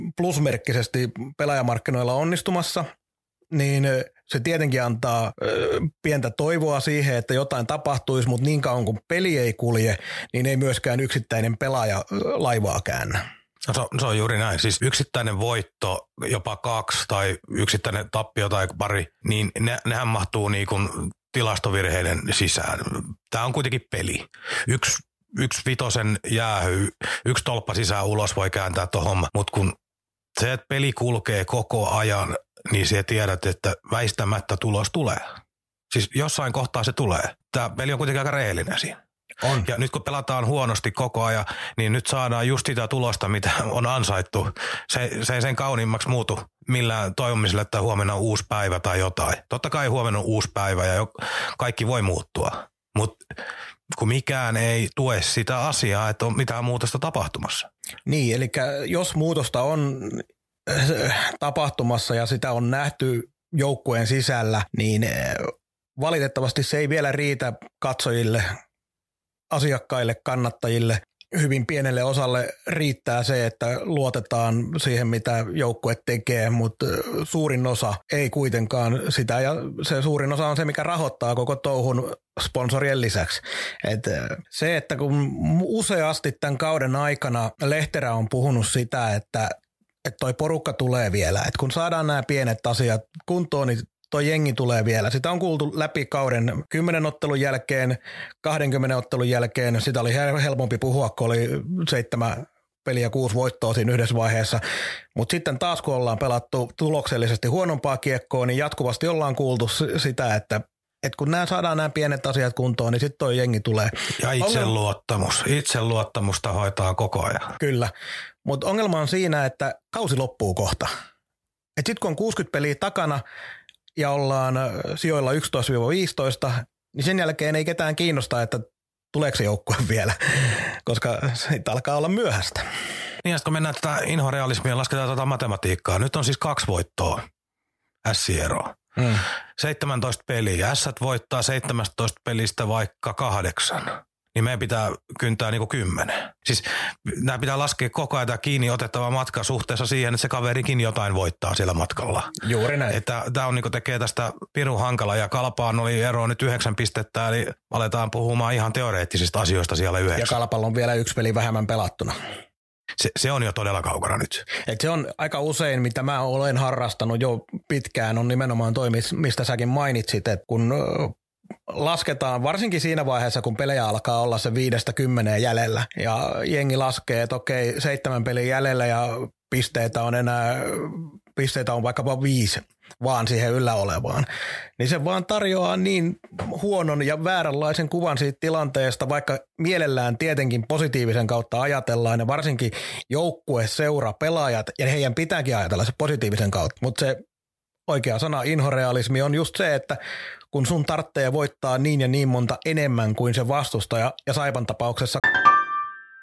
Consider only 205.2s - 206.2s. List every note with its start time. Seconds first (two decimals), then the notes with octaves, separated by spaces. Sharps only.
205.24 A6
205.34 G6
205.45 D6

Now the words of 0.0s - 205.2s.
plusmerkkisesti pelaajamarkkinoilla onnistumassa, niin se tietenkin antaa pientä toivoa siihen, että jotain tapahtuisi, mutta niin kauan kuin peli ei kulje, niin ei myöskään yksittäinen pelaaja laivaa käännä. No, se, on, se on juuri näin. Siis yksittäinen voitto, jopa kaksi tai yksittäinen tappio tai pari, niin ne, nehän mahtuu niin kuin tilastovirheiden sisään. Tämä on kuitenkin peli. Yksi, yksi vitosen jäähy, yksi tolppa sisään ulos voi kääntää tuohon mutta kun se, että peli kulkee koko ajan, niin se tiedät, että väistämättä tulos tulee. Siis jossain kohtaa se tulee. Tämä peli on kuitenkin aika reellinen siinä. On. Ja nyt kun pelataan huonosti koko ajan, niin nyt saadaan just sitä tulosta, mitä on ansaittu. Se, se ei sen kauniimmaksi muutu millään toivomisella, että huomenna on uusi päivä tai jotain. Totta kai huomenna on uusi päivä ja jo, kaikki voi muuttua. Mutta kun mikään ei tue sitä asiaa, että on mitään muutosta tapahtumassa. Niin, eli jos muutosta on äh, tapahtumassa ja sitä on nähty joukkueen sisällä, niin äh, valitettavasti se ei vielä riitä katsojille asiakkaille, kannattajille hyvin pienelle osalle riittää se, että luotetaan siihen, mitä joukkue tekee, mutta suurin osa ei kuitenkaan sitä, ja se suurin osa on se, mikä rahoittaa koko touhun sponsorien lisäksi. Et se, että kun useasti tämän kauden aikana Lehterä on puhunut sitä, että että toi porukka tulee vielä. että kun saadaan nämä pienet asiat kuntoon, niin toi jengi tulee vielä. Sitä on kuultu läpi kauden 10 ottelun jälkeen, 20 ottelun jälkeen. Sitä oli helpompi puhua, kun oli seitsemän peliä kuusi voittoa siinä yhdessä vaiheessa. Mutta sitten taas kun ollaan pelattu tuloksellisesti huonompaa kiekkoa, niin jatkuvasti ollaan kuultu sitä, että et kun nämä saadaan nämä pienet asiat kuntoon, niin sitten toi jengi tulee. Ja itseluottamus. Itseluottamusta hoitaa koko ajan. Kyllä. Mutta ongelma on siinä, että kausi loppuu kohta. Sitten kun on 60 peliä takana, ja ollaan sijoilla 11-15, niin sen jälkeen ei ketään kiinnosta, että tuleeko se joukkue vielä, koska siitä alkaa olla myöhäistä. Niin, kun mennään tätä inhorealismia lasketaan tätä matematiikkaa. Nyt on siis kaksi voittoa S-eroa. Hmm. 17 peliä. S voittaa 17 pelistä vaikka kahdeksan niin meidän pitää kyntää niin kuin kymmenen. Siis nämä pitää laskea koko ajan kiinni otettava matka suhteessa siihen, että se kaverikin jotain voittaa siellä matkalla. Juuri näin. Että tämä on niin kuin tekee tästä pirun hankala ja Kalpaan oli ero nyt yhdeksän pistettä, eli aletaan puhumaan ihan teoreettisista asioista siellä yhdeksän. Ja Kalpalla on vielä yksi peli vähemmän pelattuna. Se, se on jo todella kaukana nyt. Et se on aika usein, mitä mä olen harrastanut jo pitkään, on nimenomaan toi, mistä säkin mainitsit, että kun lasketaan, varsinkin siinä vaiheessa, kun pelejä alkaa olla se viidestä kymmeneen jäljellä. Ja jengi laskee, että okei, seitsemän pelin jäljellä ja pisteitä on enää, pisteitä on vaikkapa viisi vaan siihen yllä olevaan. Niin se vaan tarjoaa niin huonon ja vääränlaisen kuvan siitä tilanteesta, vaikka mielellään tietenkin positiivisen kautta ajatellaan ja varsinkin joukkue, seura, pelaajat ja heidän pitääkin ajatella se positiivisen kautta. Mutta se oikea sana inhorealismi on just se, että kun sun tarvitsee voittaa niin ja niin monta enemmän kuin se vastustaja, ja Saipan tapauksessa